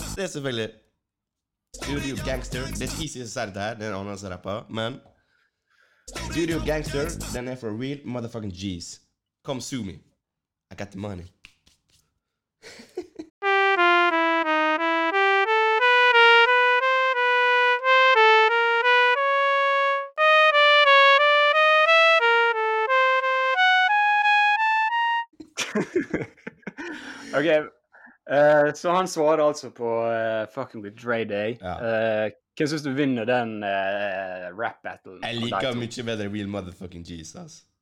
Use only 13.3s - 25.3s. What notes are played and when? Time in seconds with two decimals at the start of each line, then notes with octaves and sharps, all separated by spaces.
13.44 G4
13.77 F4
14.11 E4
14.44 D#4
14.78 E4
15.12 G4
15.46 A4
15.80 B4
16.13 A#4
16.47 B4
16.81 C5
17.15 B4
17.81 C5
18.16 A4
18.49 A#4
18.83 B4
19.17 C#5
20.18 D#5
20.52 D5
20.85 C#5
21.19 D5
21.53 D#5
21.87 E5
22.20 A#4
22.53 A4
22.88 C5
23.22 C5
23.56 F#5
23.89 G#5
24.23 G#5
24.57 A5
24.90 A#5